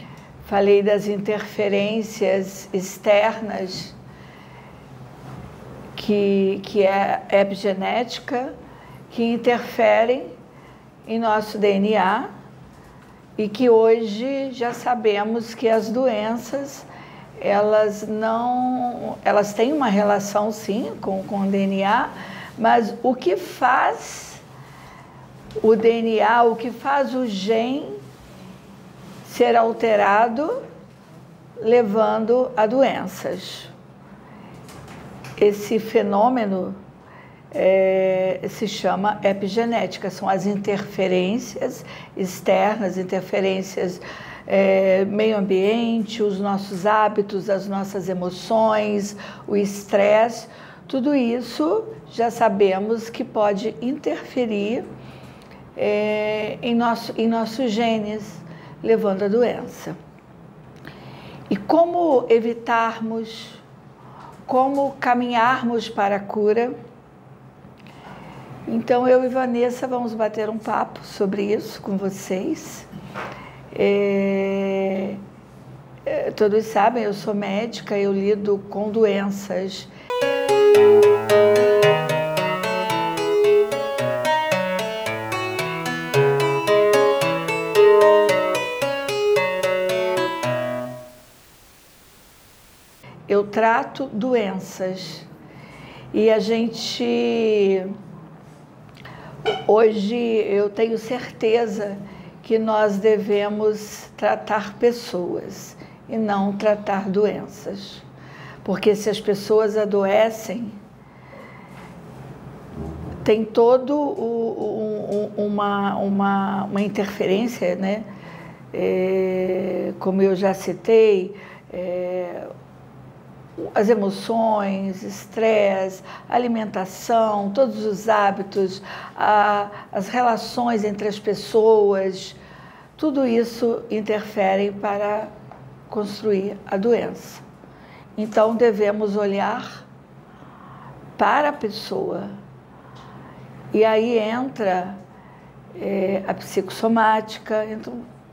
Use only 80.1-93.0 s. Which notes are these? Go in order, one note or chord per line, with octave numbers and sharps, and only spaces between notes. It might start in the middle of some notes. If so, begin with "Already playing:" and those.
Already playing: B4
C#4
G#4
A2
A2
G#3
B3
D#3
D#3
F#3
A3
E3
G#4
A3
C#4
B2
D#4
F#3
A3
A2
F#4
E3
B3
C#3
E4
G#3
C#4
E3
A4
G#3
D#4
F#3
B4
C#4
G#4
F#3
F#3
A3
E4
B2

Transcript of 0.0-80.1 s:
falei das interferências externas que, que é epigenética, que interferem em nosso DNA e que hoje já sabemos que as doenças elas não elas têm uma relação sim com, com o DNA, mas o que faz o DNA, o que faz o gene ser alterado, levando a doenças. Esse fenômeno é, se chama epigenética, são as interferências externas, interferências é, meio ambiente, os nossos hábitos, as nossas emoções, o estresse, tudo isso já sabemos que pode interferir é, em, nosso, em nossos genes, levando à doença. E como evitarmos, como caminharmos para a cura? Então eu e Vanessa vamos bater um papo sobre isso com vocês. É, é, todos sabem, eu sou médica, eu lido com doenças,